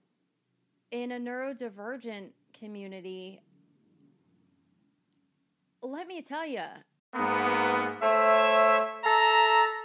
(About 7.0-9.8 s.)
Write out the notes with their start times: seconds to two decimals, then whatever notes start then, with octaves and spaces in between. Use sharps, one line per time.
7.15 G#2 A#3 B3
8.02 A3 C5 C#5 E5
9.04 A4 E5 A#5